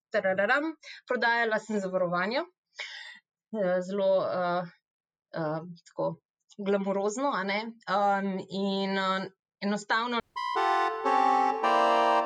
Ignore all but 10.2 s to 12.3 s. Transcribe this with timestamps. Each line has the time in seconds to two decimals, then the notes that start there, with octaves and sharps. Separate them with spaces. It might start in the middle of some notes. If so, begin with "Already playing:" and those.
10.36 B5 C6
10.56 F4 G4 A4 F#5
11.05 C4 C#4 G4 A4 C#5
11.63 A#3 E4 C5 D5 G5 A#5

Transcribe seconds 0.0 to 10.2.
tararam, prodajala sem zavarovanja, eh, zelo uh, uh, tako glamurozno. Um, in uh, enostavno